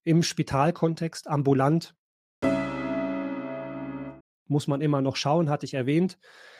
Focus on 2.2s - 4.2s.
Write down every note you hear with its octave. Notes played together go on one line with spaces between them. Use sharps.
C2 C#3 C#4 E5